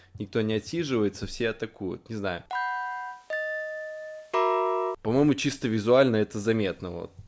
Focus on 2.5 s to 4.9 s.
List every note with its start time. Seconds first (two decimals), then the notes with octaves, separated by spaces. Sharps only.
2.51 F#5 B5 G6
3.30 D#5 A6
4.34 F#4 A#4 E5 A#5 B5 D6